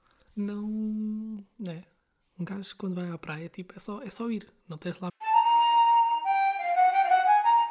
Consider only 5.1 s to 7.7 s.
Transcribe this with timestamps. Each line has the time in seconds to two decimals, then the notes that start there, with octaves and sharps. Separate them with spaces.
5.22 A5
5.33 A#5
5.44 A#5
6.25 G5
6.59 F5
6.75 F#5
6.93 G5
7.04 F5
7.10 F#5
7.26 G#5
7.44 A#5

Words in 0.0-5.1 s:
não. né Um gajo quando vai à praia, tipo, é só, é só ir, não tens lá